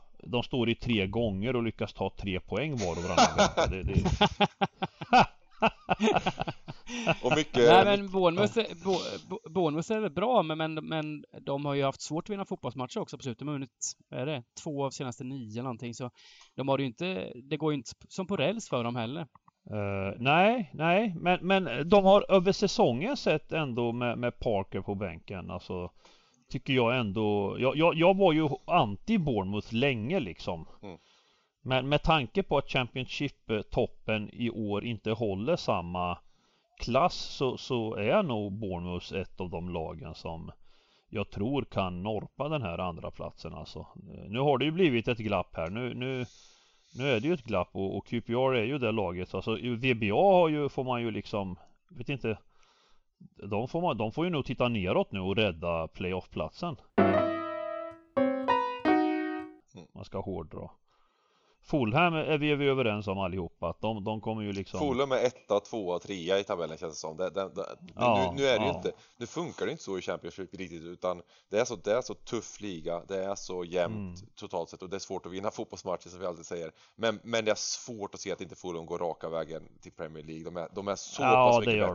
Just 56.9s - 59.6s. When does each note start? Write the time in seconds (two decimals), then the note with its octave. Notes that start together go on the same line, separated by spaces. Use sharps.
56.98 G2 F#3 E4
57.13 E4 D#5
58.17 C4 C#5
58.48 B4 A#5
58.85 D#4 F#4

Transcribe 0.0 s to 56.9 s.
de står i tre gånger och lyckas ta tre poäng var och varannan vecka. Det, det, Och mycket, Nej men Bournemouth, är- Bo- Bo- Bournemouth är väl bra men, men, men de har ju haft svårt att vinna fotbollsmatcher också på slutet. De har vunnit, är det, två av senaste nio eller någonting så de har ju inte, det går ju inte som på räls för dem heller. Eh, nej, nej, men, men de har över säsongen sett ändå med, med Parker på bänken, alltså Tycker jag ändå, jag, jag, jag var ju anti Bournemouth länge liksom Mm. Men med tanke på att Championship-toppen i år inte håller samma klass så, så är nog Bournemouth ett av de lagen som jag tror kan norpa den här andra platsen alltså. Nu har det ju blivit ett glapp här. Nu, nu, nu är det ju ett glapp och, och QPR är ju det laget. Alltså VBA har ju, får man ju liksom, vet inte. De får, man, de får ju nog titta neråt nu och rädda playoff-platsen.